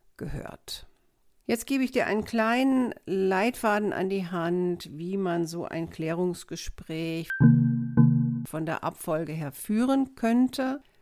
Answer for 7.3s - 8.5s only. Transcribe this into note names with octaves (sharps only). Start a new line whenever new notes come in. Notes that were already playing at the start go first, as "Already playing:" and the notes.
Already playing: G6
C3 D#3 A#3
C3 D#3 A#3